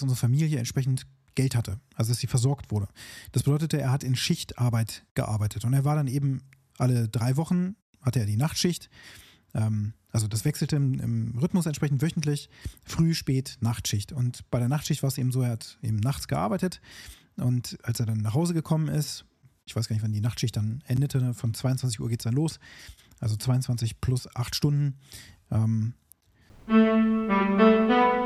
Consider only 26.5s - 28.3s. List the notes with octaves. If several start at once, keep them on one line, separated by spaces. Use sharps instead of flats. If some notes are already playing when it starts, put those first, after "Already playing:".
A3
G3
A3
B3